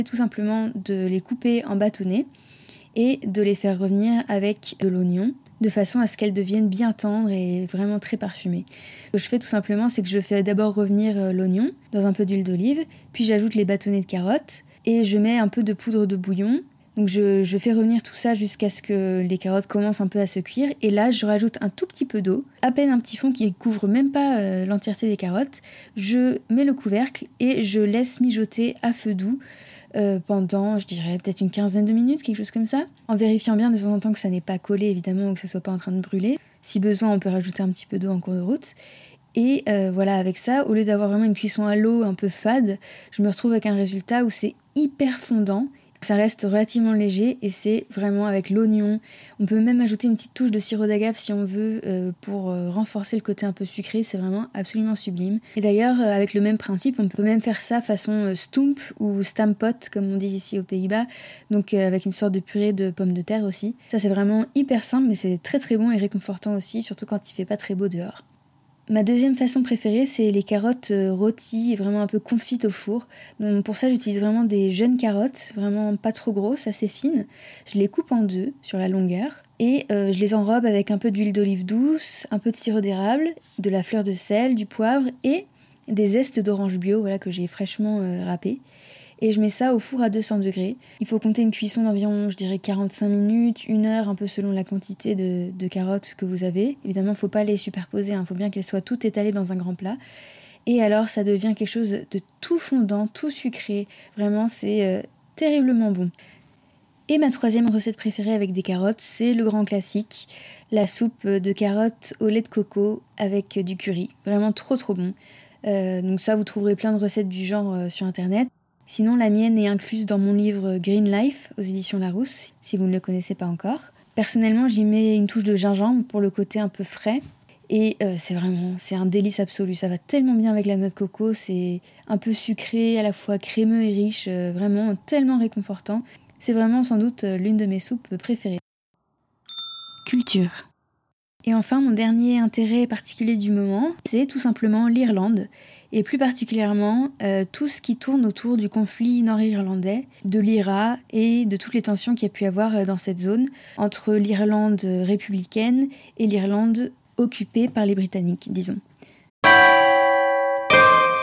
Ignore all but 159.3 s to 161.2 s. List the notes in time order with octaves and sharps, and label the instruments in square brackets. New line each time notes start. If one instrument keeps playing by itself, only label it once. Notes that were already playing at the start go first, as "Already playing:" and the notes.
[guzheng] E4 F#5 [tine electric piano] C#5 G5 B5
[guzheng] C5 D#5 [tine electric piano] D6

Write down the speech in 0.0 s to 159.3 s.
tout simplement de les couper en bâtonnets et de les faire revenir avec de l'oignon de façon à ce qu'elles deviennent bien tendres et vraiment très parfumées. Ce que je fais tout simplement, c'est que je fais d'abord revenir euh, l'oignon dans un peu d'huile d'olive, puis j'ajoute les bâtonnets de carottes et je mets un peu de poudre de bouillon donc je, fais revenir tout ça jusqu'à ce que les carottes commencent un peu à se cuire. Et là, je rajoute un tout petit peu d'eau, à peine un petit fond qui couvre même pas euh, l'entièreté des carottes. Je mets le couvercle et je laisse mijoter à feu doux euh, pendant, je dirais, peut-être une quinzaine de minutes, quelque chose comme ça. En vérifiant bien de temps en temps que ça n'est pas collé, évidemment, ou que ça soit pas en train de brûler. Si besoin, on peut rajouter un petit peu d'eau en cours de route. Et euh, voilà, avec ça, au lieu d'avoir vraiment une cuisson à l'eau un peu fade, je me retrouve avec un résultat où c'est hyper fondant Ça reste relativement léger et c'est vraiment avec l'oignon. On peut même ajouter une petite touche de sirop d'agave si on veut euh, pour euh, renforcer le côté un peu sucré. C'est vraiment absolument sublime. Et d'ailleurs, euh, avec le même principe, on peut même faire ça façon stump ou stampot, comme on dit ici aux Pays-Bas. Donc avec une sorte de purée de pommes de terre aussi. Ça, c'est vraiment hyper simple, mais c'est très très bon et réconfortant aussi, surtout quand il fait pas très beau dehors. Ma deuxième façon préférée, c'est les carottes euh, rôties, vraiment un peu confites au four. Donc pour ça, j'utilise vraiment des jeunes carottes, vraiment pas trop grosses, assez fines. Je les coupe en deux sur la longueur et euh, je les enrobe avec un peu d'huile d'olive douce, un peu de sirop d'érable, de la fleur de sel, du poivre et des zestes d'orange bio, voilà que j'ai fraîchement euh, et je mets ça au four à 200 degrés. Il faut compter une cuisson d'environ, je dirais, 45 minutes, une heure, un peu selon la quantité de, carottes que vous avez. Évidemment, il faut pas les superposer, il hein. faut bien qu'elles soient toutes étalées dans un grand plat. Et alors, ça devient quelque chose de tout fondant, tout sucré. Vraiment, c'est euh, terriblement bon. Et ma troisième recette préférée avec des carottes, c'est le grand classique, la soupe de carottes au lait de coco avec du curry. Vraiment trop trop bon. Euh, donc ça, vous trouverez plein de recettes du genre euh, sur internet. Sinon, la mienne est incluse dans mon livre Green Life aux éditions Larousse, si vous ne le connaissez pas encore. Personnellement, j'y mets une touche de gingembre pour le côté un peu frais. Et euh, c'est vraiment, c'est un délice absolu. Ça va tellement bien avec la noix de coco. C'est un peu sucré, à la fois crémeux et riche. Euh, vraiment tellement réconfortant. C'est vraiment sans doute euh, l'une de mes soupes préférées. Culture. Et enfin, mon dernier intérêt particulier du moment, c'est tout simplement l'Irlande, et plus particulièrement euh, tout ce qui tourne autour du conflit nord-irlandais, de l'IRA et de toutes les tensions qu'il y a pu avoir euh, dans cette zone entre l'Irlande républicaine et l'Irlande occupée par les Britanniques, disons.